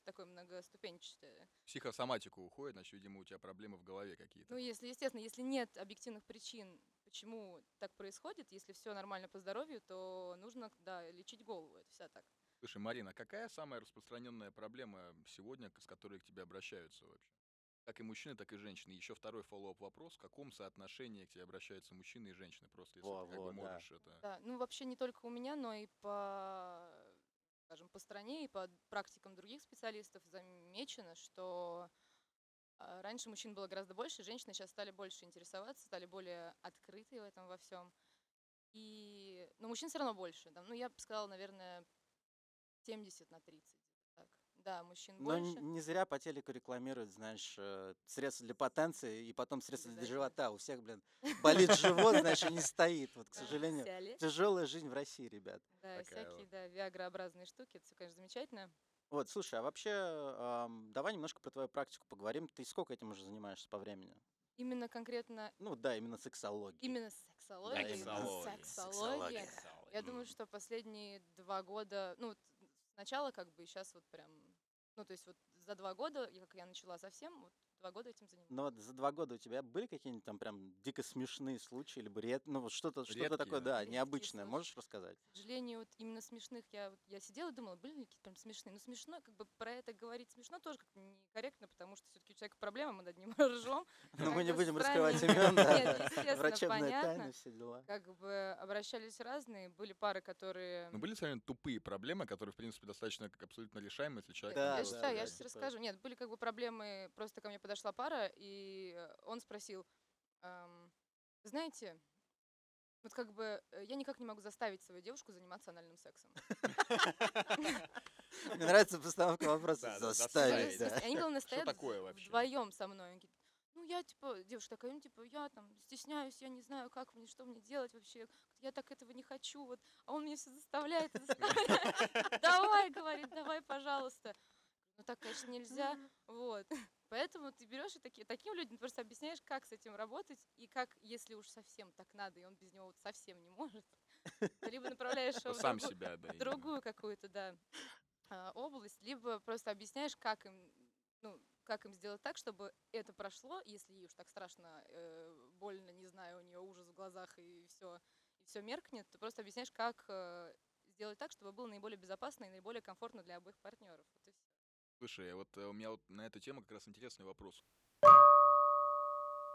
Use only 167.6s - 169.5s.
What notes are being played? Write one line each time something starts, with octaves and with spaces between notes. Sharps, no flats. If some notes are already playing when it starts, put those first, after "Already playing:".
D5 C#6 D#6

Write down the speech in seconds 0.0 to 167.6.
такое многоступенчатое. Психосоматику уходит, значит, видимо, у тебя проблемы в голове какие-то. Ну, если, естественно, если нет объективных причин, почему так происходит, если все нормально по здоровью, то нужно, да, лечить голову. Это вся так. Слушай, Марина, какая самая распространенная проблема сегодня, с которой к тебе обращаются вообще? Как и мужчины, так и женщины. Еще второй фоллоуп вопрос. В каком соотношении к тебе обращаются мужчины и женщины? Просто если Во, ты как бы во, да. можешь это... Да, ну вообще не только у меня, но и по, скажем, по стране и по практикам других специалистов замечено, что а, раньше мужчин было гораздо больше, женщины сейчас стали больше интересоваться, стали более открыты в этом во всем. И, но мужчин все равно больше. да. Ну, я бы сказала, наверное, 70 на 30. Да, мужчин Но больше. не зря по телеку рекламируют, знаешь, э, средства для потенции и потом средства для Обязательно. живота. У всех, блин, болит живот, значит, и не стоит. Вот, к Да, сожалению, тяжелая жизнь в России, ребят. Да, Такая всякие, вот. да, виагрообразные штуки. Это все, конечно, замечательно. Вот, слушай, а вообще, ам, давай немножко про твою практику поговорим. Ты сколько этим уже занимаешься по времени? Именно конкретно, Ну да, именно сексологией. именно сексология. именно Сексология. Я думаю, что последние два года, ну, вот сначала как бы, и сейчас вот прям, ну, то есть вот за два года, как я начала совсем, вот два года этим занимаюсь. Но вот за два года у тебя были какие-нибудь там прям дико смешные случаи, либо ред... ну вот что-то что такое, да? Редкие необычное. случаи. Можешь рассказать? К сожалению, вот именно смешных я, вот я сидела и думала, блин, какие прям смешные. Ну, смешно, как бы про это говорить смешно тоже как-то некорректно, потому что все-таки у человека проблема, мы над ним ржем. Но мы не будем раскрывать имен, да. Врачебная тайна, все дела. Как бы обращались разные, были пары, которые... Ну, были совсем тупые проблемы, которые, в принципе, достаточно как абсолютно решаемы, если человек... Да, я считаю, я сейчас расскажу. Нет, были как бы проблемы, просто ко мне подошла пара, и э, он спросил, эм, знаете, вот как бы э, я никак не могу заставить свою девушку заниматься анальным сексом. Мне нравится постановка вопроса. Заставить, да. Они, главное, стоят вдвоем со мной. Ну, я, типа, девушка такая, ну, типа, я там стесняюсь, я не знаю, как мне, что мне делать вообще. Я так этого не хочу, вот. А он меня все заставляет, заставляет. Давай, говорит, давай, пожалуйста. Ну, так, конечно, нельзя. Вот. Поэтому ты берешь и таки, таким людям просто объясняешь, как с этим работать, и как, если уж совсем так надо, и он без него вот совсем не может, то либо направляешь его в Сам другую- себя, да. другую какую-то, да, а, область, либо просто объясняешь, как им, ну, как им сделать так, чтобы это прошло, если ей уж так страшно, э, больно, не знаю, у нее ужас в глазах и все, и все меркнет, ты просто объясняешь, как э, сделать так, чтобы было наиболее безопасно и наиболее комфортно для обоих партнеров. Вот и всё. Слушай, вот э, у меня вот на эту тему как раз интересный вопрос.